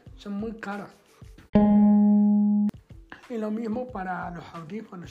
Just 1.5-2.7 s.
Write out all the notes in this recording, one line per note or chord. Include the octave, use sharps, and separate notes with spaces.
G#3